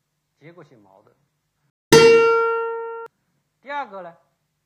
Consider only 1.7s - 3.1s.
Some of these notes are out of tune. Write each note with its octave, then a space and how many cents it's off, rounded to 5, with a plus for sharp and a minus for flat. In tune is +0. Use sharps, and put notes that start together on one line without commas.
A#4 -25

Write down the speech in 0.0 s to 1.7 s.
结构性矛盾，